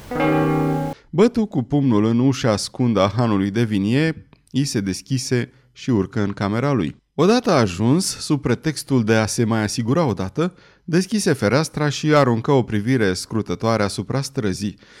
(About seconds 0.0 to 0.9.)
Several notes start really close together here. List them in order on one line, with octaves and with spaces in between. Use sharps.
B3 D#3 C#4 G4